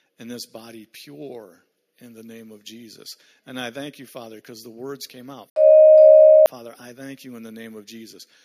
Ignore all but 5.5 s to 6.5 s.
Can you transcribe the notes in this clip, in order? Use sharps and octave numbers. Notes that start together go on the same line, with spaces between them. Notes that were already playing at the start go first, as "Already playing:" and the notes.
C#5 D#5
C#5 D#5